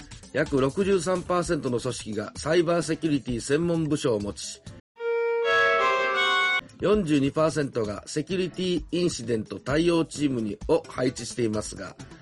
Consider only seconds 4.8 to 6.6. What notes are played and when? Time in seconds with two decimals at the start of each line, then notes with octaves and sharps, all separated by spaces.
4.97 A#4
5.44 C#5 E5
5.78 G4 C5
6.14 F#5 C#6